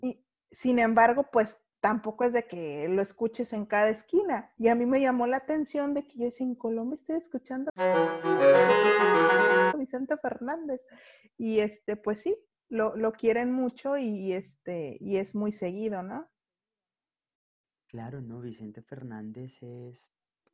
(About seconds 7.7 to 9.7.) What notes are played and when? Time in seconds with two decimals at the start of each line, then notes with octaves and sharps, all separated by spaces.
7.78 F#3 C#5
7.93 E3 B4
8.23 E3 F#4
8.39 C#3 C#5
8.53 F#3 B4
8.68 G#3 B4
8.84 G#3 G#4
8.99 F#3 G#4
9.14 E3 B4
9.28 F#3
9.38 G#3
9.48 F#3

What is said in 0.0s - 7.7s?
Y, sin embargo, pues tampoco es de que lo escuches en cada esquina. Y a mí me llamó la atención de que yo decía, en Colombia estoy escuchando